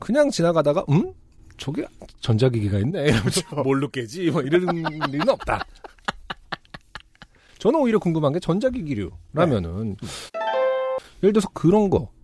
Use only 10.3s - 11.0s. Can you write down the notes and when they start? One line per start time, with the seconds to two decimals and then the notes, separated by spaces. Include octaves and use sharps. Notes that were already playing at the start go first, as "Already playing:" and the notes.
10.34 E5
10.40 A5
10.47 G5
10.53 C5